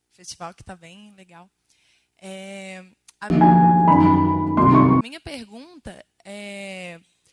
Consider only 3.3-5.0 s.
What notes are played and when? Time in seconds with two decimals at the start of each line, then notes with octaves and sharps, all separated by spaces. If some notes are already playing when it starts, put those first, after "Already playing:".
Already playing: D#2 D3 F3
3.41 G#5
3.88 F#2 D#3 B5
4.57 C2 C3 D#3 C6
4.75 C#6